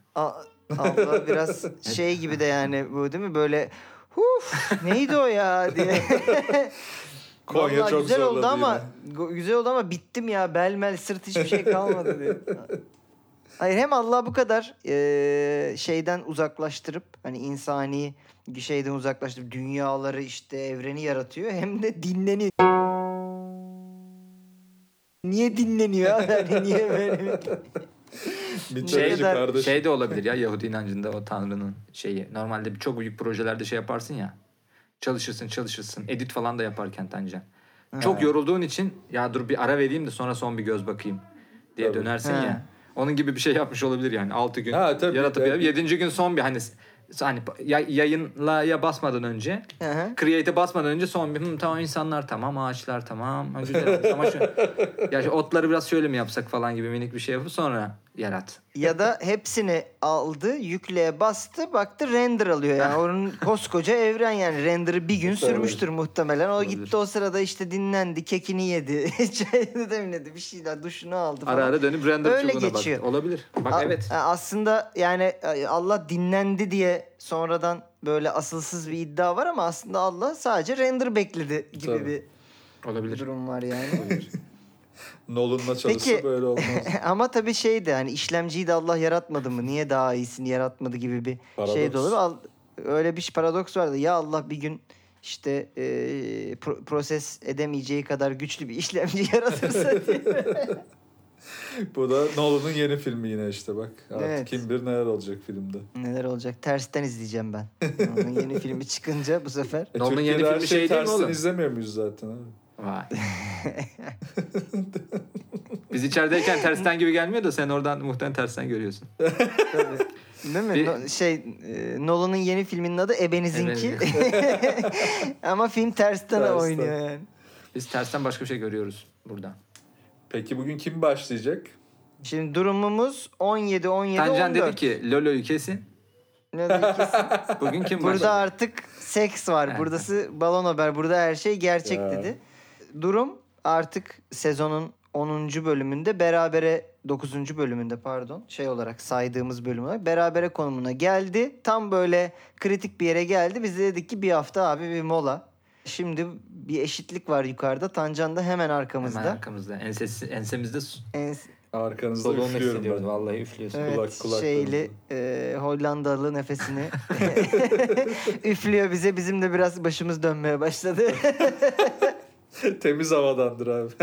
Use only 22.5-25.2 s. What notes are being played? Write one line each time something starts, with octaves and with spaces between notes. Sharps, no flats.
F#3 C#5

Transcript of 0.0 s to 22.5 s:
A- Allah biraz şey gibi de yani bu değil mi? Böyle huf neydi o ya diye. Konya Vallahi çok güzel oldu ama yine. güzel oldu ama bittim ya belmel sırt hiçbir şey kalmadı diye. Hayır hem Allah bu kadar eee, şeyden uzaklaştırıp hani insani şeyden uzaklaştırıp dünyaları işte evreni yaratıyor hem de dinleniyor.